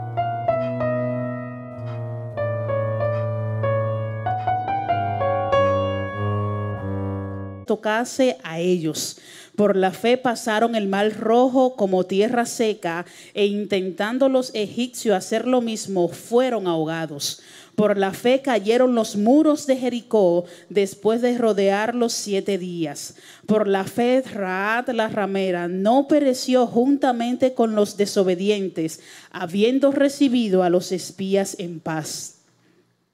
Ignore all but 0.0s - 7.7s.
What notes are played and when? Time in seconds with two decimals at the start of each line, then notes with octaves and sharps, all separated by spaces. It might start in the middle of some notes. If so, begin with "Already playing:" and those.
Already playing: A#2 F#5
0.17 F5
0.48 B2 E5
0.80 D#5
1.74 A#2
2.37 A2 D5
2.69 C#5
3.00 D5
3.63 C#5
4.26 F#5
4.47 F#5
4.68 G5
4.89 G#2 F5
5.21 C#5
5.52 G2 C#5
6.15 G#2
6.78 G2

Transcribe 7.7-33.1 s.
tocase a ellos. Por la fe pasaron el mar rojo como tierra seca e intentando los egipcios hacer lo mismo fueron ahogados. Por la fe cayeron los muros de Jericó después de rodearlos siete días. Por la fe Raad la ramera no pereció juntamente con los desobedientes, habiendo recibido a los espías en paz.